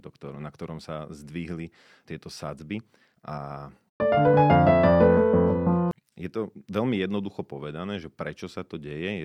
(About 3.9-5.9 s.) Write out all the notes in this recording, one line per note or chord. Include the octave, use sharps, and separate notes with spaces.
A3 D5
D3 F5
B4
D3 G#5
F2 F5
F2 E5
F2 D5
A3 B4
A3
F2
F2
F3